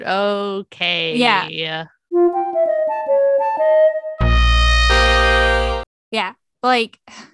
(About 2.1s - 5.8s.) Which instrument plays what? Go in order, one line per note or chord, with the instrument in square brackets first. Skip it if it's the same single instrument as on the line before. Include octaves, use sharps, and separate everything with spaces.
[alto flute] F4
G5
E5
D#5
A5
C#5
A5
D#5
[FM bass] A#1 [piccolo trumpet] D#5
[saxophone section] A#3 G4 C5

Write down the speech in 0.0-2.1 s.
Okay. Yeah.